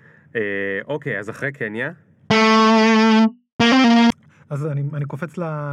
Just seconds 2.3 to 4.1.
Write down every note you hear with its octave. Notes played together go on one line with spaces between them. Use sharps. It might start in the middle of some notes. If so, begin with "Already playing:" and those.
A3
A#3
C4
A#3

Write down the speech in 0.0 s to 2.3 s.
אה, אוקיי, אז אחרי קניה,